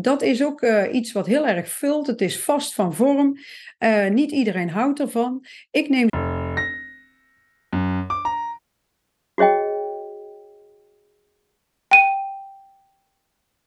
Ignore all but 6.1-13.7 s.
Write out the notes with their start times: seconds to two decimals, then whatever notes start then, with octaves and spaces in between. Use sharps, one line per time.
6.13 F1
6.57 A#6
7.73 F#2
8.10 D6
8.25 A#5
9.38 F#4 G#4 C#5 D#5 G5
11.91 G5 D#7